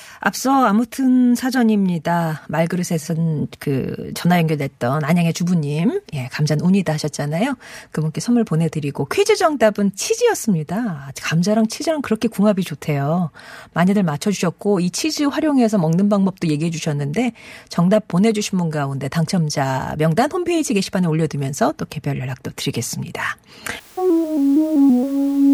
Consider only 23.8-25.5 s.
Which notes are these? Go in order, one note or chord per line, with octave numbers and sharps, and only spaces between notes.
F#4
E4
D#4
C#4
D#4
C#4
B3
C#4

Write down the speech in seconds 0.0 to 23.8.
앞서 아무튼 사전입니다. 말그릇에선 그 전화 연결됐던 안양의 주부님, 예, 감자는 운이다 하셨잖아요. 그분께 선물 보내드리고 퀴즈 정답은 치즈였습니다. 감자랑 치즈랑 그렇게 궁합이 좋대요. 많이들 맞춰주셨고 이 치즈 활용해서 먹는 방법도 얘기해 주셨는데 정답 보내주신 분 가운데 당첨자 명단 홈페이지 게시판에 올려두면서 또 개별 연락도 드리겠습니다.